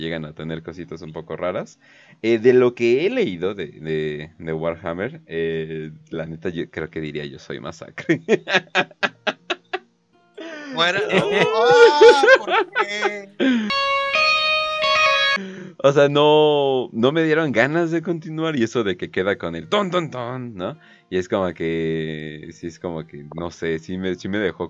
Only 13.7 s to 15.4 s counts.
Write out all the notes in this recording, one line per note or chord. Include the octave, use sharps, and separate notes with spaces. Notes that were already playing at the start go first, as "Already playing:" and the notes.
Already playing: C#5
D#5
C#5
D#5
C#5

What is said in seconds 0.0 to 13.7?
llegan a tener cositas un poco raras. Eh, de lo que he leído de, de, Warhammer, la neta yo creo que diría yo soy masacre. Bueno, ¡Ah! ¿por qué?